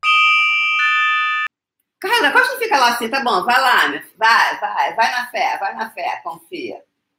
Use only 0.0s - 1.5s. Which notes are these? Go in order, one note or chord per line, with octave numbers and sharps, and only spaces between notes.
D#6 D7 E7 F7 G7
F#6 A6